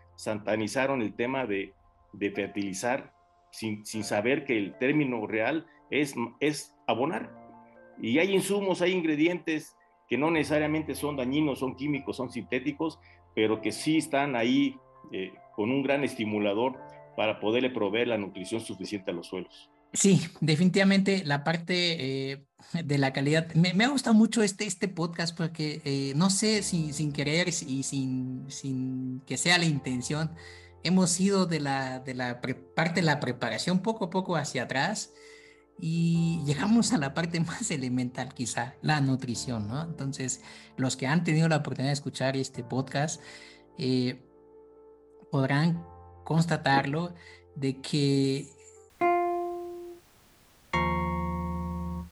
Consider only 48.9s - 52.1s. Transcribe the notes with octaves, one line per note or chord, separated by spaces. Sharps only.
F4
D#2 F3 A#5 C#6 C7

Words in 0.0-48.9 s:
satanizaron el tema de, fertilizar sin, saber que el término real es, es abonar. Y hay insumos, hay ingredientes que no necesariamente son dañinos, son químicos, son sintéticos, pero que sí están ahí eh, con un gran estimulador para poderle proveer la nutrición suficiente a los suelos. Sí, definitivamente la parte eh, de la calidad. Me, me, ha gustado mucho este, este podcast porque eh, no sé si sin querer y sin, sin que sea la intención, hemos ido de la, de la parte de la preparación poco a poco hacia atrás y llegamos a la parte más elemental quizá, la nutrición, ¿no? Entonces, los que han tenido la oportunidad de escuchar este podcast eh, podrán constatarlo de que